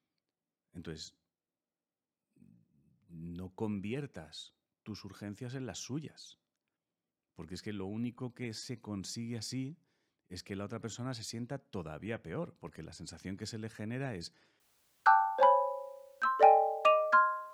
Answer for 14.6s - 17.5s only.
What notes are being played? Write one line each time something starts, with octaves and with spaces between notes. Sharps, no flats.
G5 A5 D6 E6 F#6 G6
C5 C#5 G#5 B5
C6 E6 G6
A4 D5 D#5 G5 G#5
D#5 D6 D#7 F7
C6 F6 G#6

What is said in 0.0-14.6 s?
Entonces, no conviertas tus urgencias en las suyas. Porque es que lo único que se consigue así es que la otra persona se sienta todavía peor, porque la sensación que se le genera es,